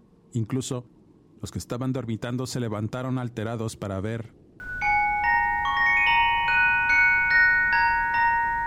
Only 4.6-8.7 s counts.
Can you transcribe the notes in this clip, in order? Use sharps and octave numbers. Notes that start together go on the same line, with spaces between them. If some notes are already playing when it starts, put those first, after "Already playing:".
Already playing: F#6
G#5 C#7
A#5 A#6
C#6
A#6
C#7
D#7
A#5 F#7
F#6 D#7
F#6 C#7
F#6 A#6
A#5 G#6
A#5 A#6